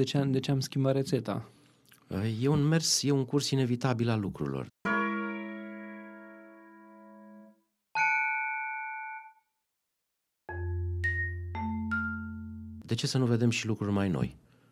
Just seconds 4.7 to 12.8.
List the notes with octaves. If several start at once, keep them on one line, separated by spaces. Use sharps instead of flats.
G#3 E4 A#4 C#5
A5 F#6 C#7 D7
F2
A#6
A3
F6